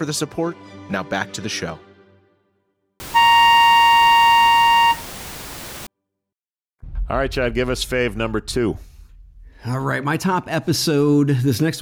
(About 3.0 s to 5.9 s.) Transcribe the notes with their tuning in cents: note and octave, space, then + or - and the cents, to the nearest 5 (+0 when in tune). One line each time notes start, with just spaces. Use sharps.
A#5 +0 C#6 +0